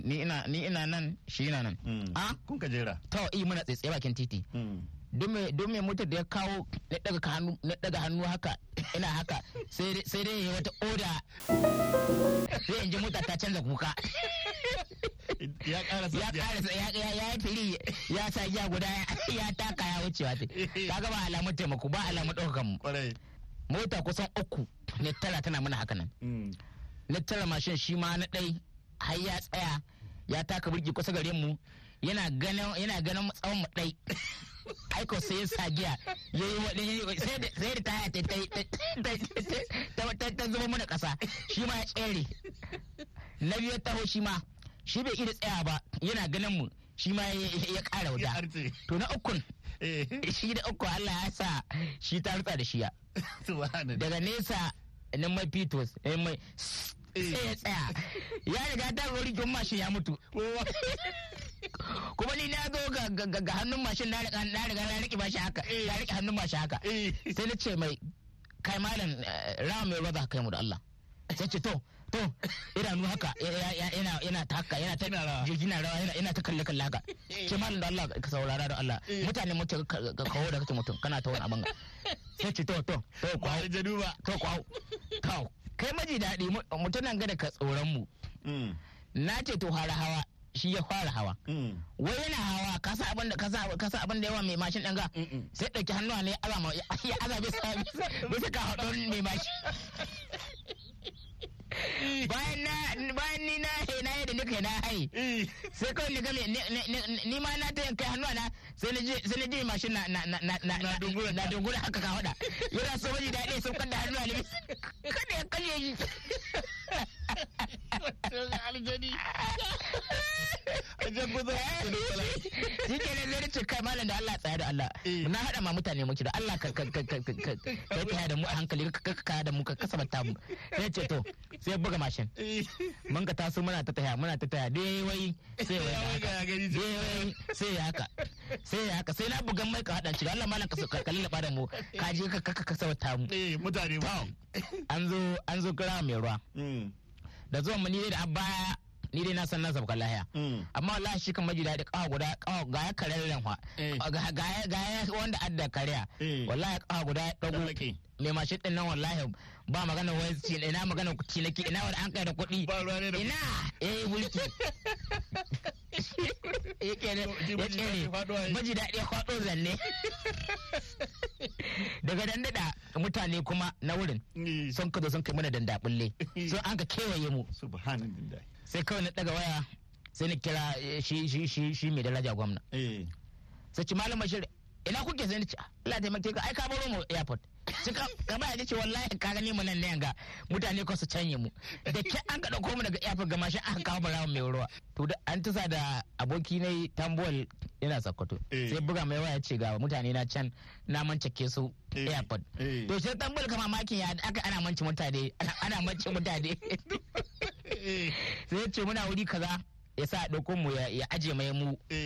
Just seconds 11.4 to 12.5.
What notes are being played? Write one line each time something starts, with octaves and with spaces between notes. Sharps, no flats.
C2 A#2 F#3 E5
D#5
E5
C5
C2 A#2 F#3 C5
C5
C#5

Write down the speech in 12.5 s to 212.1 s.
sai in ji mota ta canza kuka. Ya karasa ya yi fili ya sa giya guda ya taka ya wucewa ta. Kaga ba alamun taimako ba alamun ɗaukakan mu. Mota kusan uku ne tara tana mana haka nan. Na tara mashin shi ma na ɗai har ya tsaya ya taka birki kusa gare mu yana ganin yana ganin tsawon mu dai aiko sai ya sa giya ya yi waɗin sai da taya ta ta zama mana ƙasa. Shi ma ya tsere. Na biyu taho shi ma shi bai iya tsaya ba yana ganin mu shi ma ya ƙara wuta. To na ukun shi da uku Allah ya sa shi ta rutsa da shiya daga nesa na mai pitos mai sai ya tsaya. Ya riga ta rori mashin ya mutu. kuma ni na zo ga hannun mashin na riga na riga na riƙe bashi haka. Na riƙe hannun mashin haka. Sai na ce mai kai malam rawa mai ruwa za ka kai mu da Allah. Sai ce to to idanu haka yana yana ta haka yana ta jirgin rawa. yana ta kalle kalle haka ce malam da Allah ka saurara da Allah. Mutane mutu ka kawo da kake mutum kana ta wani abin sai ce to to to kwawo to kwawo to kai maji daɗi mutunan gada ka tsoron mu. Na ce to fara hawa. Shi ya fara hawa. Wai yana hawa ka sa abin da ka sa abin da yawa mai mashin ɗin ga? Sai ɗauki hannuwa ne ya aza bisa bisa ka haɗon mai mashin. Bayan na bayan ni na he na da nika na hai. Sai kawai ni game ni ma na ta yanka hannuwa na sai na je je mashin na na na na na dungura na dungura haka ka hada yana so waje da dai sun kada hannuwa ne. Kada ya kalle shi. Aljani ajan kuzo shi ke nan zai ce kai malam da Allah tsaya da Allah. Na hada ma mutane muke da Allah ka ka ka ka ka ka da mu a hankali ka ka da mu ka kasabata mu. Sai ce to sai buga mashin. Mun ka taso muna ta taya muna ta taya dai wai sai wai dai wai sai ya haka. Sai ya haka sai na bugan mai ka hada shi. Allah malam ka kalli da da mu. Ka je ka ka kasabata mu. Mutane an zo an zo kira mai ruwa. Da zuwan mu ni da baya ni dai na san na sabka lahiya. Amma wallahi shi kan maji daɗi kawa guda kawa ga ya kare ran fa. Ga ya ga ya wanda adda kariya wallahi kawa guda ya dago mai mashin ɗin nan wallahi ba magana wai ina magana ciniki ina wanda an kai da kuɗi. Ina? eh bulki maji daɗi kwaɗo zanne. Daga dandada mutane kuma na wurin sun kazo sun kai mana dandaɓulle sun an ka kewaye mu. Sai kawai na daga waya sai na kira shi shi shi shi mai daraja gwamna. Sai ci malam bashir ina kuke? Sai ni ci Allah taimake ka ai ka baro mu airport. Sai ka ka ba ce wallahi ka gani mu nan ne ga mutane ko su canye mu. Da ke an ka ɗauko mu daga airport ga mashin aka kawo barawa mai ruwa. To da an tusa da aboki ne tambuwal yana sakkwato sai buga mai waya ce ga mutane na can na mancake su airport. To sai tambuwal ka mamakin ya aka ana manci mutane ana manci mutane. Sai ce muna wuri kaza ya sa ɗauko mu ya aje mai mu.